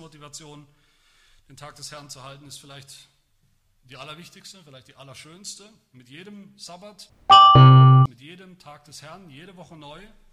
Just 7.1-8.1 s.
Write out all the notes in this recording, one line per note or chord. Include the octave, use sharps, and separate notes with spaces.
G5 D6 F#7
C3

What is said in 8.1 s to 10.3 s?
mit jedem Tag des Herrn, jede Woche neu,